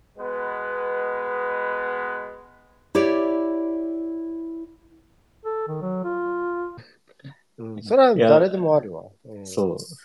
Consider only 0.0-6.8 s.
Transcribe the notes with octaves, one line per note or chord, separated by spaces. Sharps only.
B2 G#3 B3 B4
E4 G4 C#5 D5
A4
D#3
F#3
F4